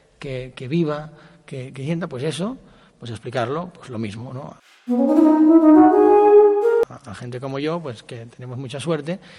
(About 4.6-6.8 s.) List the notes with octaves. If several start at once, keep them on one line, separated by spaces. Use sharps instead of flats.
B3
C#4
D#4
E4
D#4
E4
D#4
F#4
G#4
A#4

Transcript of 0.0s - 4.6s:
que, viva, que, sienta, pues eso, pues explicarlo, pues lo mismo, ¿no?